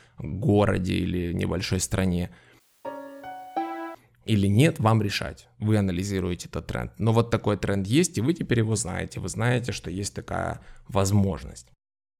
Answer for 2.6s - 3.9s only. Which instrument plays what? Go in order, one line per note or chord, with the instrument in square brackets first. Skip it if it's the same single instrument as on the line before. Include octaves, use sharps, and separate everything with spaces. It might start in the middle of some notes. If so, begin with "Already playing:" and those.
[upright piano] C#4 D5 A#5
F#5
[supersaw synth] E4 [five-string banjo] G5